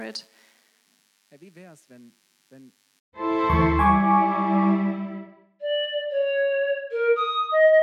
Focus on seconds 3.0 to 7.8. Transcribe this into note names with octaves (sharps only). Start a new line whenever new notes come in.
E4 A4 C5
D2 E3 C#6
G3 E4 G#5 C#6 D6
D5
C#5
A#4
D#6
D#5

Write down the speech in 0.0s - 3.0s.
it. Hey, wie wär's, wenn, wenn,